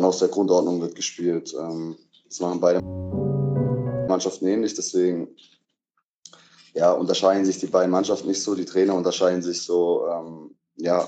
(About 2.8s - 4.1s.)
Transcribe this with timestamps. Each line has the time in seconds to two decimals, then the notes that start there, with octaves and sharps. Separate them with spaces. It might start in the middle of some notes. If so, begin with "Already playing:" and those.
Already playing: F#2
3.11 C#3 G3 B3
3.56 B2 B4
3.86 C#5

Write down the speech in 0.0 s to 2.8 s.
aus der Grundordnung wird gespielt. Ähm, das machen beide